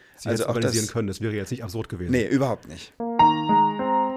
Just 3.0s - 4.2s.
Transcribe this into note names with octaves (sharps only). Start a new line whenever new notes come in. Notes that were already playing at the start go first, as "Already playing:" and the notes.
Already playing: A#3
D#3 A#5
G#3
C4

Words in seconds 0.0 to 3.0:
Sie also hätte organisieren das, können, das wäre jetzt nicht absurd gewesen. Nee, überhaupt nicht.